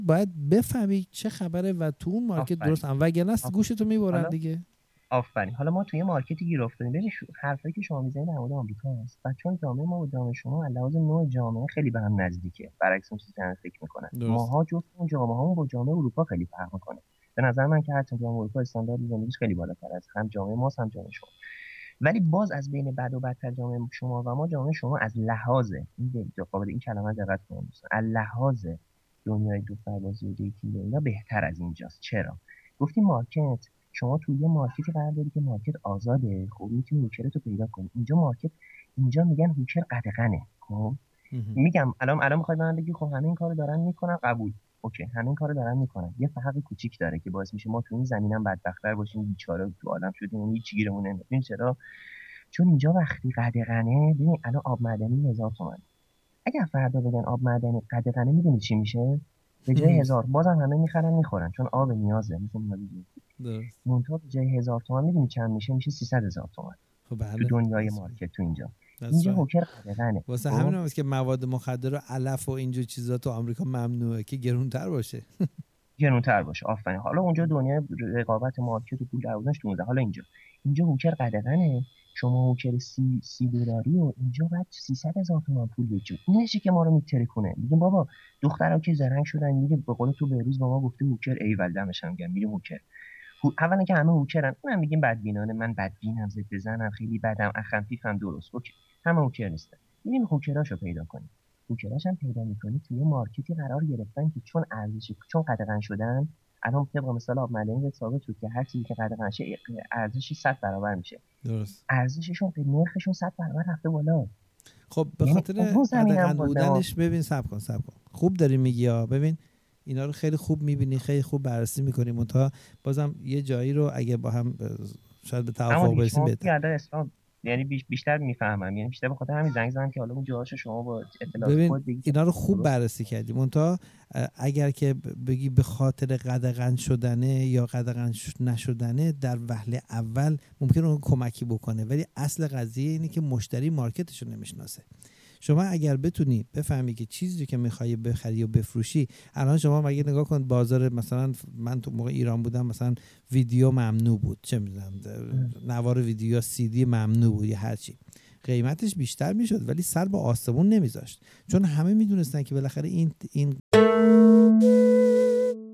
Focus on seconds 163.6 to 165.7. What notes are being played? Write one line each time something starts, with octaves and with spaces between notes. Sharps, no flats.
A3 A#4
B4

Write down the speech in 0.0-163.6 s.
باید بفهمی چه خبره و تو اون market درست هم. وگرنه گوشتو می‌برن دیگه. آفرین. حالا ما توی market ی گیر افتادیم. ببین حرفایی که شما می‌زنید در مورد آمریکا هست. و چون جامعه ما و جامعه شما از لحاظ نوع جامعه خیلی به هم نزدیکه. برعکس اون چیزی فکر می‌کنن ماها جفت اون جامعه همون با جامعه اروپا خیلی فرق می‌کنه. به نظر من که هرچند جامعه اروپا استاندارد زندگیش خیلی بالاتر از هم جامعه ما هم جامعه شما. ولی باز از بین بد و بدتر جامعه شما و ما جامعه شما از لحاظ این قابل این کلمه دقت کنید از لحاظ دنیای دو و dating اینا بهتر از اینجاست. چرا؟ گفتیم market شما توی یه market ی قرار داری که market آزاده خب می‌تونی hooker ت رو پیدا کنی. اینجا market اینجا میگن هوکر قدغنه خب؟ میگم الان الان می‌خوای من بگی خب همه این کارو دارن می‌کنن قبول. اوکی همین کارو دارن می‌کنن. یه فرق کوچیک داره که باعث میشه ما تو این زمینم بدبختتر باشیم بیچاره تو عالم شدیم و هیچ گیرمون نمیاد. چرا؟ چون اینجا وقتی قدغنه ببین الان آب معدنی هزار تومن اگر فردا بگن آب معدنی قدغنه می‌دونی چی میشه؟ به جای هزار بازم همه می‌خرن می‌خورن چون آب نیازه. مثل منتها به جای هزار تومن می‌دونی چند میشه؟ میشه 300 هزار تومن. خب تو دنیای market تو اینجا. اینجا hooker قدغنه واسه همین هم که مواد مخدر و علف و اینجور چیزا تو آمریکا ممنوعه که گرونتر باشه. گرونتر باشه. آفرین. حالا اونجا دنیا رقابت market و پول درآوردنش تو حالا اینجا. اینجا hooker قدغنه. شما hooker سی, سی دلاری و اینجا باید 300 هزار تومان پول بدید اینشه که ما رو میترکونه. میگیم بابا دخترها که زرنگ شدن میگه به قول تو بهروز با ما گفته hooker ایول. دمش هم گرم. میریم hooker. اولا که همه هوکرن. اونم میگیم بدبینانه. من بدبینم زد بزنم خیلی بدم اخم درست. اوکی. همه هوکر نیستن میریم هوکراشو پیدا کنیم. هوکراش هم پیدا می‌کنی توی مارکتی قرار گرفتن که چون ارزش چون قدغن شدن الان طبق مثال آب ملنگ ثابت شد که هر چیزی که قدغن شه ارزشی 100 برابر میشه. درست. ارزششون به نرخشون 100 برابر رفته بالا. خب به یعنی خاطر قدغن. بودنش ببین سب کن سب کن. خوب داری میگی ها. ببین اینا رو خیلی خوب می‌بینی خیلی خوب بررسی می‌کنی. منتها بازم یه جایی رو اگه با هم شاید به توافق برسیم بهتر یعنی بیش بیشتر می‌فهمم. یعنی بیشتر به خاطر همین زنگ زدم که حالا اون جاهاشو شما با اطلاعات خود بگید اینا رو خوب. بررسی کردی. اه، اگر که بگی به خاطر قدغن شدنه یا قدغن نشدنه در وهله اول ممکن اون کمکی بکنه. ولی اصل قضیه اینه که مشتری مارکتش رو نمی‌شناسه. شما اگر بتونی بفهمی که چیزی که می‌خوای بخری و بفروشی الان شما مگه نگاه کن بازار مثلا من تو موقع ایران بودم مثلا ویدیو ممنوع بود چه می‌دونم نوار ویدیو سی دی ممنوع بود یا هرچی. قیمتش بیشتر می‌شد ولی سر به آسمون نمیذاشت. چون همه می‌دونستن که بالاخره این این